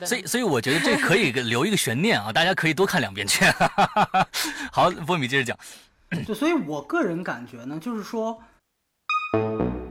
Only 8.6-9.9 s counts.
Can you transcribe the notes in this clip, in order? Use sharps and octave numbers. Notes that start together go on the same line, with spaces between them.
D#6
A2
B1